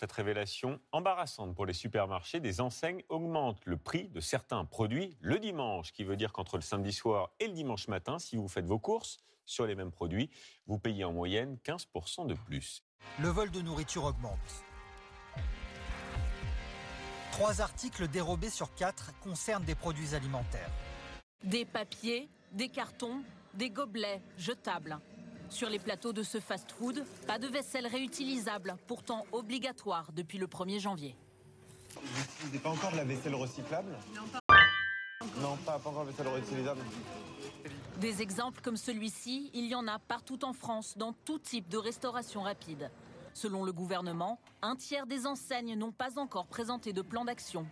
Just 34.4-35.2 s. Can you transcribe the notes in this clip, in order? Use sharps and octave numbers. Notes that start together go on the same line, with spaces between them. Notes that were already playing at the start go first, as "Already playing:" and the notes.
D6 G6 A6 B6 F#7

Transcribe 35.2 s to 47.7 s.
encore. Non, pas, pas encore de vaisselle réutilisable. Des exemples comme celui-ci, il y en a partout en France, dans tout type de restauration rapide. Selon le gouvernement, un tiers des enseignes n'ont pas encore présenté de plan d'action